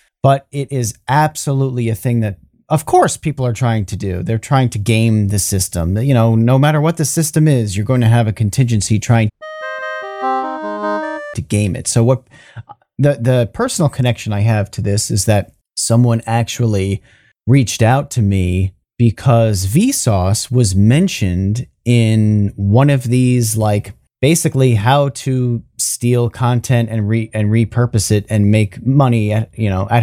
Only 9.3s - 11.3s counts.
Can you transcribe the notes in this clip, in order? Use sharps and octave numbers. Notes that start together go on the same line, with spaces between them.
D#5
C5
D#5
G4
C4
D#4
G#3
D#4
D5